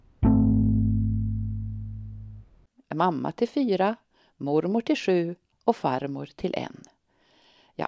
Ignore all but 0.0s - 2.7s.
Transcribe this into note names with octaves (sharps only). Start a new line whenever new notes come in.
G#1 A3 C4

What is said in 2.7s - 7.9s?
är mamma till fyra, mormor till sju och farmor till en. Jag